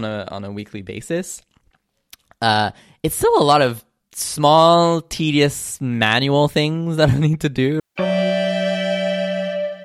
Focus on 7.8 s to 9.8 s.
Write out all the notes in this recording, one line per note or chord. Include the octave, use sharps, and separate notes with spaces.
F#3 D5 E5 G5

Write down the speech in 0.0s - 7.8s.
a on a weekly basis uh, it's still a lot of small, tedious manual things that I need to do,